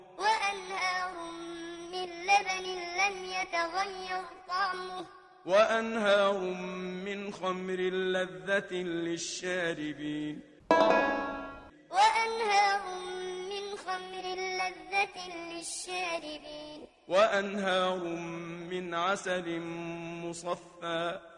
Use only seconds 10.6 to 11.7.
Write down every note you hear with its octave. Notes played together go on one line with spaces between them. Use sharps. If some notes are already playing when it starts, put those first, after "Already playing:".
E4
A3
C#4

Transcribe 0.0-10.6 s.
وأنهار من لبن لم يتغير طعمه. وأنهار من خمر لذة للشاربين.